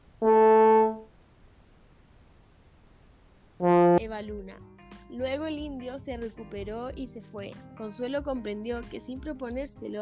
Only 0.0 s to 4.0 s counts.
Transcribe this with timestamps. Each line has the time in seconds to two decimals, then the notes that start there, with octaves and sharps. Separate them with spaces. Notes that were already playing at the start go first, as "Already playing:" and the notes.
0.23 A3
3.63 F3